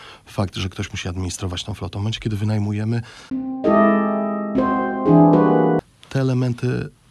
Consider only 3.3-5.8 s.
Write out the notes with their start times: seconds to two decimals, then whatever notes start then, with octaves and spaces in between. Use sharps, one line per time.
3.31 C4
3.64 G#3 E4 G4 A4 D#5
4.55 C4 F#4 C5
5.06 E3 D4 E4 G#4
5.33 G3 A#3 F#4 B4